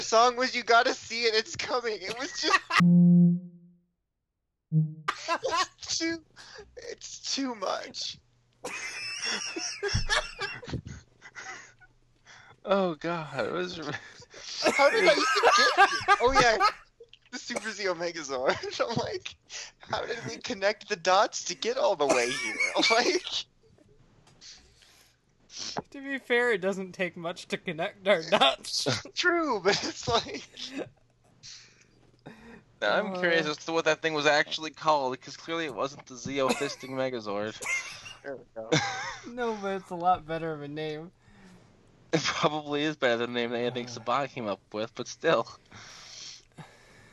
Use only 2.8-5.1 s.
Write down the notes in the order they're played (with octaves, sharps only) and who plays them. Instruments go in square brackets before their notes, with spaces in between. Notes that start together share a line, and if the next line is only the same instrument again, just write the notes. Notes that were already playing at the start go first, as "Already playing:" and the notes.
Already playing: [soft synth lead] F3
D#3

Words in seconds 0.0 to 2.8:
song was "You Gotta See It, It's Coming." It was just